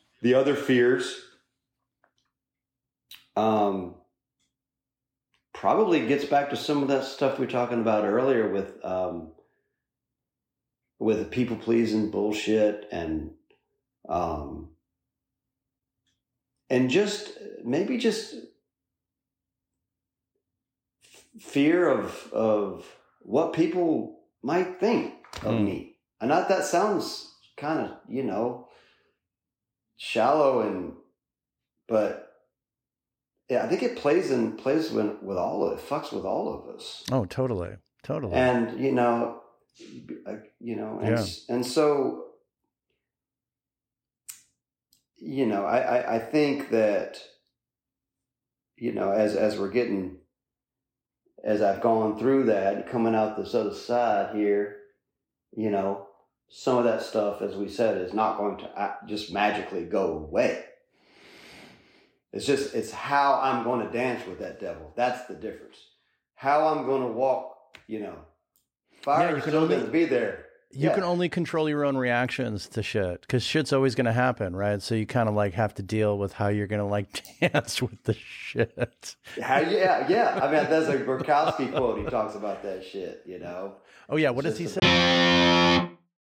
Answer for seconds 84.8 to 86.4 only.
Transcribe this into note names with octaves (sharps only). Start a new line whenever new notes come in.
F3 C4